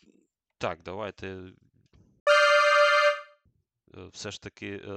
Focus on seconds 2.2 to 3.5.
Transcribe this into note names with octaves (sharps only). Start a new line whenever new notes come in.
D5 D#6 F6 G6 C7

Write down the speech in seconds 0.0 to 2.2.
Так, давайте